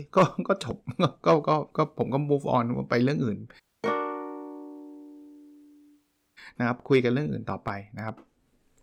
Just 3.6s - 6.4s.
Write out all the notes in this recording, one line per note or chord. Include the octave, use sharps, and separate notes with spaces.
D4 F#4 A#4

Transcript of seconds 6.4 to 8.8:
นะครับ คุยกันเรื่องอื่นต่อไปนะครับ